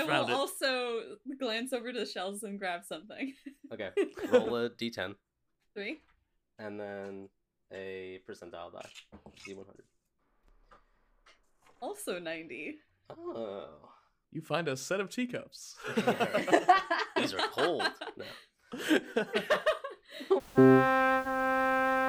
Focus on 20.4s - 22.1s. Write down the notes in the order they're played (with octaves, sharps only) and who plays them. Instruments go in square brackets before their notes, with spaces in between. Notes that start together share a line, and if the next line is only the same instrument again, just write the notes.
[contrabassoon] C3 [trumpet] C4
[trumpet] C4